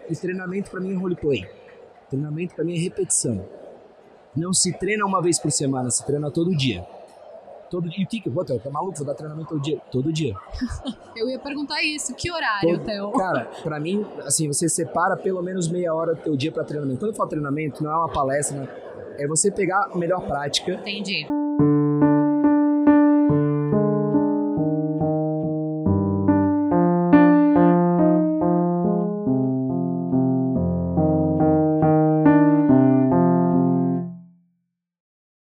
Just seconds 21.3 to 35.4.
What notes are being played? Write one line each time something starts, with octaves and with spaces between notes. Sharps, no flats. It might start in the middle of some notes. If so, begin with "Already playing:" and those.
Already playing: D4
D3
D4
D4
D4
D3
G#3
D4
D#3
D#3
D#3
G2
D4
F3
D4
F3
D#4
F3
G#3
C3
F3
C3
F2
D#3
D#3
D#3
D4
C3
F3
C3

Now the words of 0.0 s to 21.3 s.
E treinamento para mim é roleplay. Treinamento para mim é repetição. Não se treina uma vez por semana, se treina todo dia. Todo dia. E o que que. Pô, tá maluco? Vou dar treinamento todo dia? Todo dia. Eu ia perguntar isso. Que horário, todo... Theo? Cara, pra mim, assim, você separa pelo menos meia hora do teu dia pra treinamento. Quando eu falo treinamento, não é uma palestra, não. é você pegar a melhor prática Entendi.